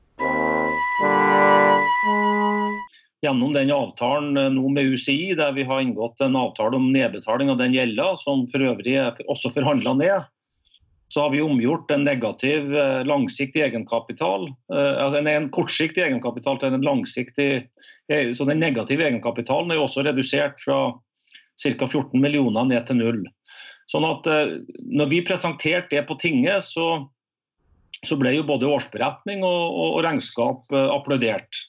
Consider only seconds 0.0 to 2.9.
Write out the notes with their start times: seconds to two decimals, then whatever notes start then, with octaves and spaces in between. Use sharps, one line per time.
0.20 D#2 C4 B5
1.00 A#2 D3 G3
2.05 G#3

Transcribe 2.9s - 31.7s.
gjennom den avtalen eh, nå med UCI, der vi har inngått en avtale om nedbetaling av den gjelda, som for øvrig er også forhandla ned, så har vi omgjort en negativ eh, langsiktig egenkapital, eh, altså en, kortsiktig egenkapital til en langsiktig Så den negative egenkapitalen er jo også redusert fra ca. 14 millioner ned til null. Sånn at når vi presenterte det på tinget, så så ble jo både årsberetning og, og, regnskap uh, applaudert.